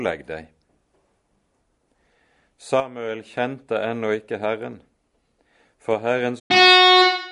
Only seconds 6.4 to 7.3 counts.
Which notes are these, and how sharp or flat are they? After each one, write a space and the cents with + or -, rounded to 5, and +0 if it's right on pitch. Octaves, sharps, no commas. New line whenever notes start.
F#4 -15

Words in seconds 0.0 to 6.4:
legg deg. Samuel kjente ennå ikke Herren, for Herrens